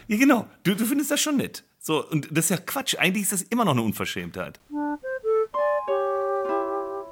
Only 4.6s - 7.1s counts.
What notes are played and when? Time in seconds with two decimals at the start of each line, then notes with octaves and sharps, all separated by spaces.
4.70 D4
5.03 C5
5.23 A4
5.54 D5 G#5 C6
5.88 G4 C#5
6.45 E4 F4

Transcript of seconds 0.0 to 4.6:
Ja, genau. Du, du findest das schon nett. So, und das ist ja Quatsch. Eigentlich ist das immer noch eine Unverschämtheit.